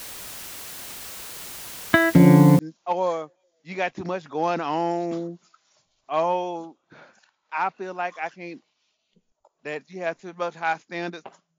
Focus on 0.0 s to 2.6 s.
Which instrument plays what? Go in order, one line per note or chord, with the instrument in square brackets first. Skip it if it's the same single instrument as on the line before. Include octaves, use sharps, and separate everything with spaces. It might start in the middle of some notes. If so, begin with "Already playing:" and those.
[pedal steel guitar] E4
[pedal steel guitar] D3 [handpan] F3 C#4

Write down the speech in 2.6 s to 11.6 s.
Or you got too much going on. Oh, I feel like I can't. That you have too much high standards.